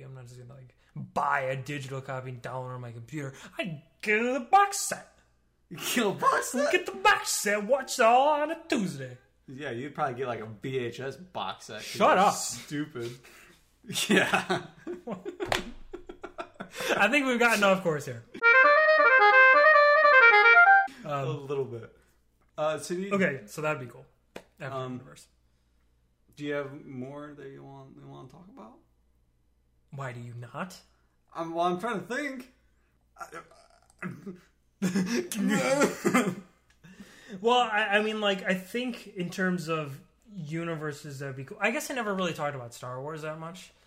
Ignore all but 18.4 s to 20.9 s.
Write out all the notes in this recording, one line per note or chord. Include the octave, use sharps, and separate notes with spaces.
A#4
C5
D5
D#5
D#5
D5
A#4
C5
G#4
C5
D5
D#5
D5
D#5
D5
C5
A#4
G#4
A#4
F5
G5